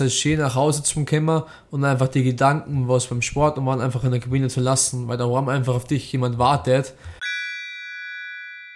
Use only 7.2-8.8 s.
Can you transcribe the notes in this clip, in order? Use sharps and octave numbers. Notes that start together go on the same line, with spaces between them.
F#6 G#6 B6 D7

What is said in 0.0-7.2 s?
heißt, schön nach Hause zu kommen und einfach die Gedanken, was beim Sport und waren einfach in der Kabine zu lassen, weil da daheim einfach auf dich jemand wartet,